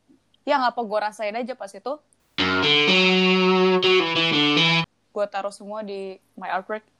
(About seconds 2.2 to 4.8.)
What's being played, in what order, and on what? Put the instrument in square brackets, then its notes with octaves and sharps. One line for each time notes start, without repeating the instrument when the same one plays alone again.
[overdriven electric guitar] F#2
D3
F#3
F#3
E3
E3
D3
E3